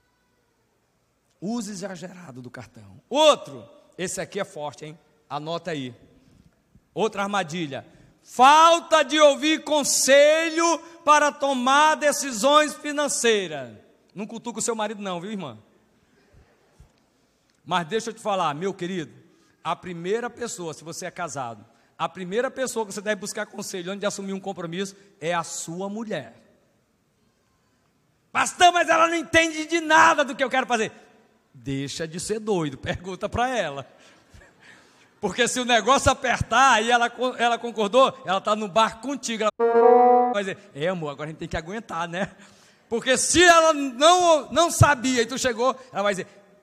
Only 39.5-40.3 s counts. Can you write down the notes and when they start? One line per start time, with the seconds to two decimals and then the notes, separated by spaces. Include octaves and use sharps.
39.60 A#3
39.74 A#3
39.82 B3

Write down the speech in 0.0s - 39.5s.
Uso exagerado do cartão. Outro, esse aqui é forte, hein? Anota aí. Outra armadilha. Falta de ouvir conselho para tomar decisões financeiras. Não cutuca o seu marido, não, viu, irmã? Mas deixa eu te falar, meu querido, a primeira pessoa, se você é casado, a primeira pessoa que você deve buscar conselho antes de assumir um compromisso é a sua mulher. Pastor, mas ela não entende de nada do que eu quero fazer. Deixa de ser doido, pergunta para ela. Porque se o negócio apertar e ela, ela concordou, ela está no bar contigo, ela